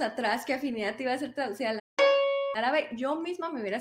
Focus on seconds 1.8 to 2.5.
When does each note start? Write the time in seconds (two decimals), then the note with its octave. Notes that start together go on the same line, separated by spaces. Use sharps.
1.99 C#5